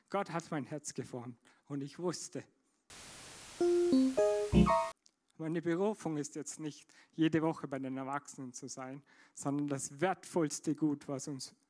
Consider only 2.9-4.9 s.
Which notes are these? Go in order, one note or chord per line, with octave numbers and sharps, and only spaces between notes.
F4
C4
G#4 D#5
B1 D3 F3 G#3
E5 A#5 C6 C#6 D#6